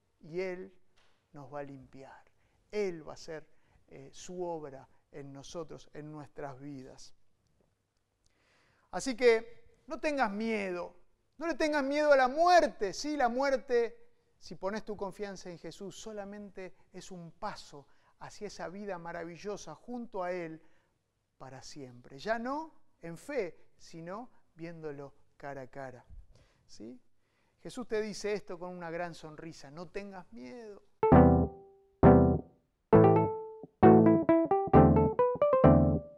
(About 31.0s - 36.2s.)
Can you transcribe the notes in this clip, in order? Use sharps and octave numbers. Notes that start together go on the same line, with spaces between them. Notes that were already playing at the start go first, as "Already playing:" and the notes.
A4
E2 C3 G3 B3 G4
E2 C3 G3 B3
A2 E3 A3 A4
G4
A4
A2 E3 A3 F#4
E4
E4
G4
E2 D3 A3 C4 G4
A4
B4
D5
C5
E2 D3 A3 C4 D5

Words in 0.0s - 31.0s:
y Él nos va a limpiar. Él va a hacer eh, su obra en nosotros, en nuestras vidas. Así que no tengas miedo, no le tengas miedo a la muerte. Sí, la muerte, si pones tu confianza en Jesús, solamente es un paso hacia esa vida maravillosa junto a Él para siempre. Ya no en fe, sino viéndolo cara a cara. ¿Sí? Jesús te dice esto con una gran sonrisa. No tengas miedo,